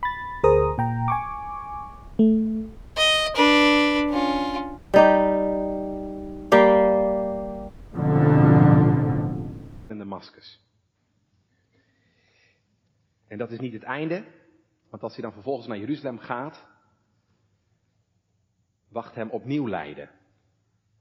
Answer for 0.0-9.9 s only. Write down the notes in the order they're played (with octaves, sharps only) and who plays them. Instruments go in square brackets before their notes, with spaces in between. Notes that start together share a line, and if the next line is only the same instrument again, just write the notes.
[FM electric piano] B5 A6
D2 G#4 A#4 C5 A#5 D#6
A#2 G5 A#5
G#5 C#6 D6
A3
[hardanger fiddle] D#5
D4 B4
C#4 F4
[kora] G3 D#4 G4
G3 A#3 G4 F5
[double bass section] A1 F2 G#2 B2 D3 F3